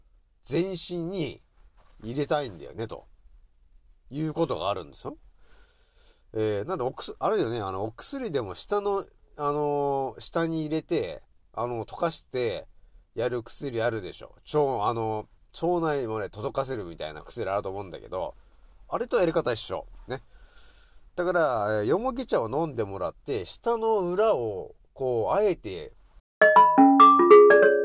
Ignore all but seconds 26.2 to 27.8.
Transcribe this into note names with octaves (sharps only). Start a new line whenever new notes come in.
D#5
B5
C#4
D6
F4
G#4
D5
C#5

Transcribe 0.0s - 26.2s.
全身に入れたいんだよね、と。いうことがあるんですよ。えー、なんでおくす、あるよね、あの、お薬でも下の、あのー下に入れて、あの、溶かして、やる薬あるでしょ。腸、あの、腸内もね、届かせるみたいな薬あると思うんだけど、あれとやり方一緒。ね。だから、えーよもぎ茶を飲んでもらって、下の裏を、こう、あえて、